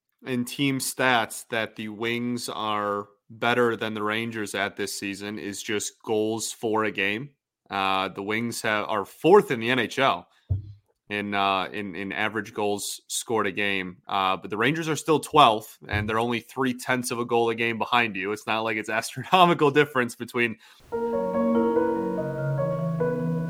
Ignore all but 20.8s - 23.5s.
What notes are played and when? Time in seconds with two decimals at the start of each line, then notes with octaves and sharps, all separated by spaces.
20.92 A#3 A#4
21.13 F#3 C#5
21.34 A#3 C#5
21.55 E4 A#4
21.75 E4 B4
21.96 F#3
22.17 C#3 D#5
22.38 C#3
22.58 E3 C#5
22.79 E3
22.99 B3 B4
23.20 E3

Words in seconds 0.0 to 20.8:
in team stats that the Wings are better than the Rangers at this season is just goals for a game. Uh, the Wings have, are fourth in the NHL in uh, in in average goals scored a game. Uh, but the Rangers are still 12th, and they're only three tenths of a goal a game behind you. It's not like it's astronomical difference between